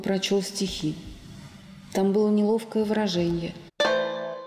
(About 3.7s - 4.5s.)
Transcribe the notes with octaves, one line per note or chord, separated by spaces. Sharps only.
D5
E3 A3 C5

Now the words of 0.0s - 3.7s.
прочел стихи. Там было неловкое выражение